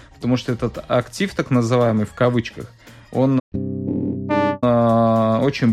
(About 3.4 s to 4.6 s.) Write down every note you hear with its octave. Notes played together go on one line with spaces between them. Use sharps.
G2 C3
E1
G#2 D4